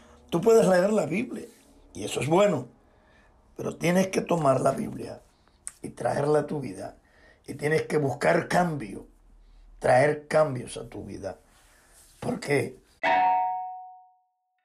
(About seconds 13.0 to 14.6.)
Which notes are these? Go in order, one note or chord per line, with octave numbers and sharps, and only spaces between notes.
E5 F#5 G#5 A#5